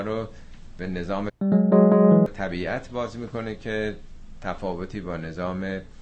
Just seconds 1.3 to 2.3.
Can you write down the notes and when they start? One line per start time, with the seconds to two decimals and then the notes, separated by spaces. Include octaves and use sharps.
1.41 G3
1.52 F#3 G#3
1.72 F#3 G#3
1.92 F#3 G#3
2.11 E3